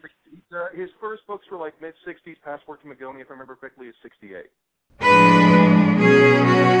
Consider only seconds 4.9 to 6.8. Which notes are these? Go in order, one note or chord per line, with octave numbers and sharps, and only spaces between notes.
A2 F3 G#3 D4 B4
B2 F#3 C#4 G#4
F#4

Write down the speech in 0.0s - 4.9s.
60s. Uh, his first books were like mid '60s. Passport to Magonia, if I remember correctly, is '68.